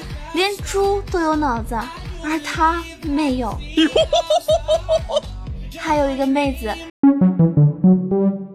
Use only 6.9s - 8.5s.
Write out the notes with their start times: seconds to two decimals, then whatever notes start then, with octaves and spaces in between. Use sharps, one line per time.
7.03 C#4
7.21 F#3
7.39 E3
7.57 D3
7.84 F#3
8.11 G3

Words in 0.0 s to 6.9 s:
连猪都有脑子，而他没有。还有一个妹子